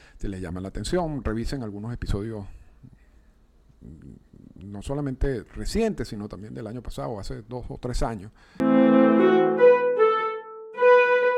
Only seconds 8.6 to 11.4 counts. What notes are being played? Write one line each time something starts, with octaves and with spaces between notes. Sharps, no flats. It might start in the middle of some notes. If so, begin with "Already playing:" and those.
Already playing: E3 A3 C4
F#4
B4
A4
B4